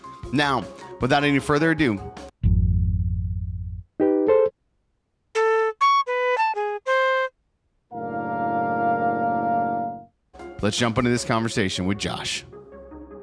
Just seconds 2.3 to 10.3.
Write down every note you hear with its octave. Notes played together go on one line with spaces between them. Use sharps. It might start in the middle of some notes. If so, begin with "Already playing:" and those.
G#1 F2
D#4 G4 B4
G#4 A4 C5
A4
C#6
B4
A5
G#4
C5
F#1 A2 A#3 D4 A#4 F5